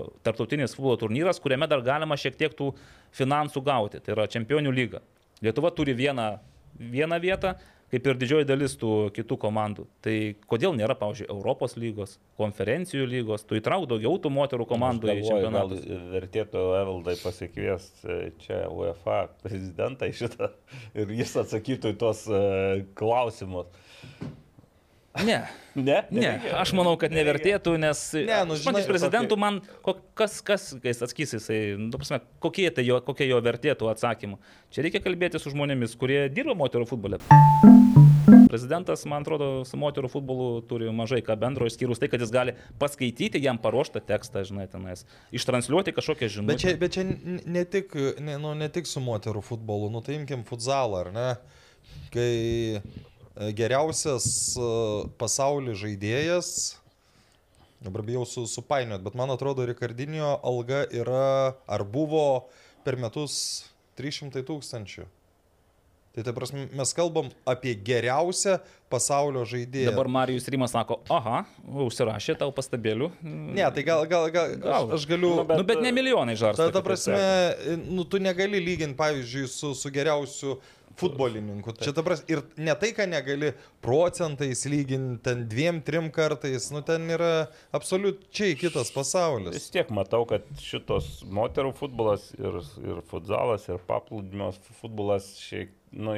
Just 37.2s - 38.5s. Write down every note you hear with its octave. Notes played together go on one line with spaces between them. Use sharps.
D3 A5
G#3 B3
D3
G#3 B3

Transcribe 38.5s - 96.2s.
Prezidentas, man atrodo, su moterų futbolu turi mažai ką bendro, išskyrus tai, kad jis gali paskaityti jam paruoštą tekstą, žinai, tenais, ištransliuoti kažkokią žinutę. Bet čia, bet čia ne, tik, ne, nu, ne tik su moterų futbolu, nu tai imkim futsalą, ar ne? Kai geriausias e, pasaulio žaidėjas, dabar bijau su, supainiot, bet man atrodo, Rikardinio alga yra ar buvo per metus 300 tūkstančių. Tai tai prasme, mes kalbam apie geriausią pasaulio žaidėją. Dabar Marijus Rimas sako, aha, užsirašė tau pastabėlių. Ne, tai gal, gal, gal, Gal. aš, aš galiu... Nu, bet, nu, bet ne milijonai žarsta. Ta, ta prasme, nu, tu negali lyginti, pavyzdžiui, su, su geriausiu futbolininku. Čia ta prasme, ir ne tai, ką negali procentais lyginti, ten dviem, trim kartais, nu ten yra absoliučiai kitas pasaulis. Vis tiek matau, kad šitos moterų futbolas ir, ir futsalas ir paplūdimio futbolas šiek nu,